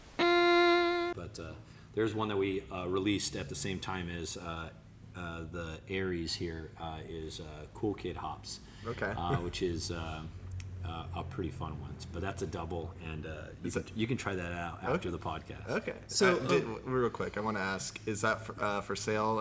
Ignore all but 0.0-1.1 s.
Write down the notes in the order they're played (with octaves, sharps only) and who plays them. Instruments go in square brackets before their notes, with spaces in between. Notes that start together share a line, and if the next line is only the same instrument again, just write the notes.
[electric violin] F4